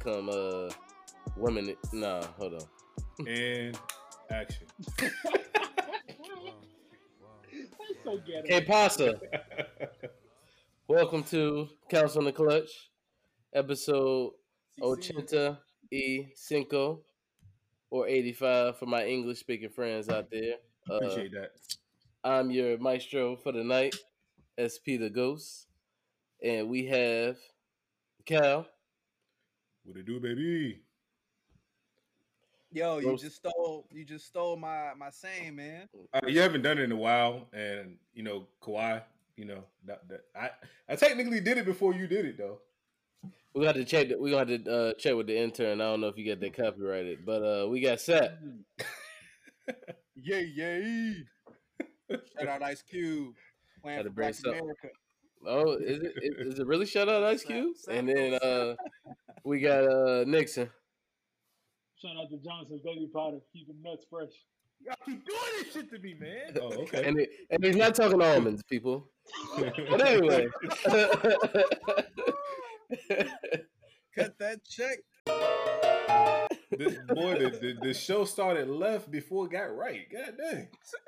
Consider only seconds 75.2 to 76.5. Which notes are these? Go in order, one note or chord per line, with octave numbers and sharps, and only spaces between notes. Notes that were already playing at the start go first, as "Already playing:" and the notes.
A#4 D#5
A4 B4 C#5 E5
D#5
F#4 A4 A#4 D5 E5 F5
A#2 A4 G#5
A4 D#5 A5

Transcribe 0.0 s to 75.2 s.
Come uh women. Nah, hold on. and action. That's so ghetto. Que pasa? Welcome to Council on the Clutch, episode ochenta e cinco or eighty five for my English speaking friends out there. Uh, Appreciate that. I'm your maestro for the night, SP the Ghost, and we have Cal. What it do, baby? Yo, you Roast. just stole you just stole my my saying, man. Uh, you haven't done it in a while, and you know Kawhi. You know that, that I I technically did it before you did it though. We got to check. We got to uh, check with the intern. I don't know if you got that copyrighted, but uh, we got set. Yay, yay. Shout out Ice Cube. Playing Gotta for Black. America. Oh, is it? Is it really shout out Ice Cube? And then uh, we got uh, Nixon. Shout out to Johnson Baby Powder. Keep them nuts fresh. Y'all keep doing this shit to me, man. Oh, okay. And it, and he's not talking almonds, people. But anyway, Cut that check.